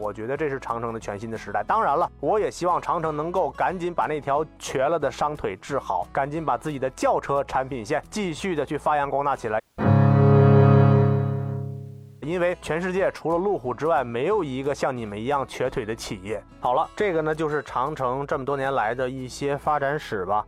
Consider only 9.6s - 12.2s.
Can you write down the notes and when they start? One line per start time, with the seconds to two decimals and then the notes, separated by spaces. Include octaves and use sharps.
9.78 G#2 C#3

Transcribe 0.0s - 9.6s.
我觉得这是长城的全新的时代。当然了，我也希望长城能够赶紧把那条瘸了的伤腿治好，赶紧把自己的轿车产品线继续的去发扬光大起来。